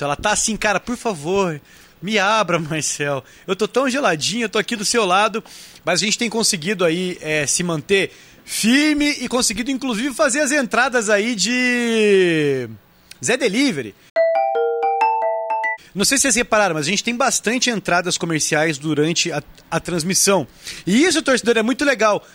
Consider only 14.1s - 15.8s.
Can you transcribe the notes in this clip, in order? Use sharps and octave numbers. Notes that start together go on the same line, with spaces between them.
E5
G5
A#4
G5
A5
E5
A5
B6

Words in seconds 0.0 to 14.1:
Ela tá assim, cara, por favor, me abra, Marcel. Eu tô tão geladinho, eu tô aqui do seu lado, mas a gente tem conseguido aí é, se manter firme e conseguido inclusive fazer as entradas aí de Zé Delivery.